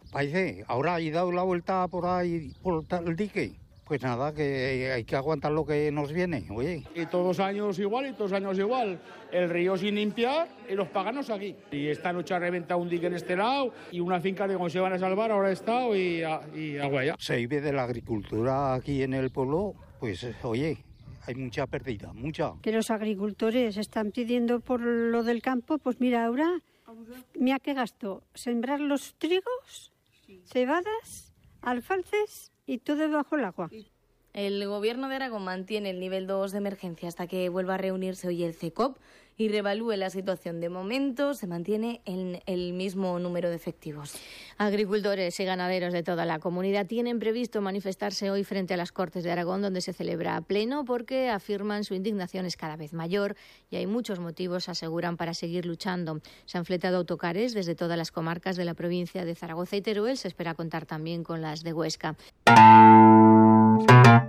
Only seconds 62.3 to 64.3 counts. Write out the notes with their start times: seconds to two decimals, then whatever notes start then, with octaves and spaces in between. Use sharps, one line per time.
62.47 A#2
62.56 A2
63.88 B2
64.04 A#2